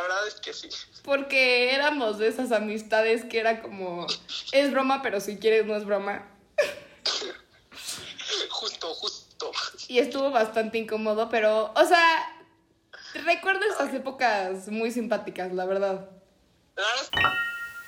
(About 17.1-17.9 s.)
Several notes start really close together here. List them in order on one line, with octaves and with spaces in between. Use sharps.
F#7 A#6 E7 F6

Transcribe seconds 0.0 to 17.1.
verdad es que sí. Porque éramos de esas amistades que era como, es broma, pero si quieres no es broma. Justo, justo. Y estuvo bastante incómodo, pero, o sea, recuerdo esas épocas muy simpáticas, la verdad. La verdad es